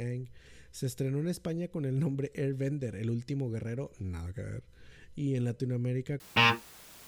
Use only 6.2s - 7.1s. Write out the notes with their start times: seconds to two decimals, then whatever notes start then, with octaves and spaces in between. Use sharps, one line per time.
6.37 A#2